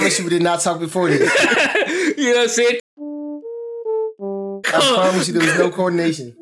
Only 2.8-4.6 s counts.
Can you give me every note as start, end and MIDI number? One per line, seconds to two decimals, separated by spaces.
2.99 3.36 62
3.43 3.82 70
3.85 4.07 69
4.20 4.56 55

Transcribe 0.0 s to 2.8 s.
promise you we did not talk before this. You know what I'm saying?